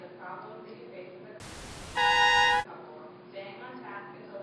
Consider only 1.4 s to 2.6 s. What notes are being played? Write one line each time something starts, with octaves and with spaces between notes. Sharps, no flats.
B4 G#5 A#5